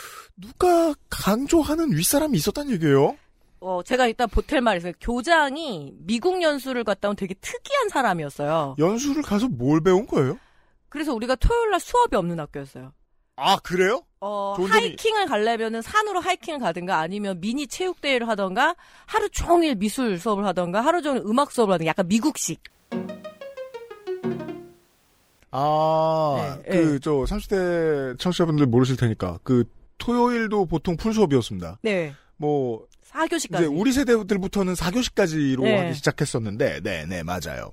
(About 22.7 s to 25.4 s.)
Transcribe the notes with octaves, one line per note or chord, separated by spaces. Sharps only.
G#2 D#3 F#3 A#3 C#5
D#5
D#5
C#5
C5
A#4
G#4
F#4
D#2 C#3 F3 A#3 F#4
F4
D#4
F4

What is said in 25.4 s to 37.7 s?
아, 네, 그, 저, 30대 청취자분들 모르실 테니까, 그, 토요일도 보통 풀 수업이었습니다. 네. 뭐, 4교시까지. 이제 우리 세대들부터는 4교시까지로 네. 하기 시작했었는데, 네, 네, 맞아요.